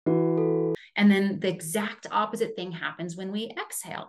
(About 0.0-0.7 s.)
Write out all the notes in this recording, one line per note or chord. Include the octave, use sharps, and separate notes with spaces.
E3 F#4
A4